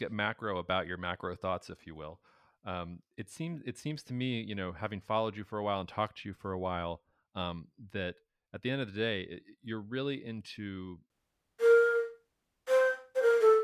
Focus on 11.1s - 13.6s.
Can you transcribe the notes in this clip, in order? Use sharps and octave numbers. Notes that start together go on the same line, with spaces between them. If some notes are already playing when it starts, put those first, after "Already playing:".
A#4
C5
C5
A#4
A4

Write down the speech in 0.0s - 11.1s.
get macro about your macro thoughts, if you will um, it seems it seems to me, you know, having followed you for a while and talked to you for a while, um, that at the end of the day, you're really into